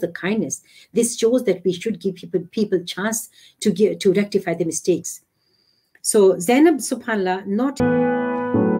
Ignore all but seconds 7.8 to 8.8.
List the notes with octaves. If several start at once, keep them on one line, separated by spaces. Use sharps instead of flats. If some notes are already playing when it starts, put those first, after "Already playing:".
Already playing: A2 E3 A3 B3 B4
A2 F#3 A3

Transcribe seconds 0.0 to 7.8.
the kindness. This shows that we should give people people chance to get to rectify the mistakes. So Zainab, subhanAllah, not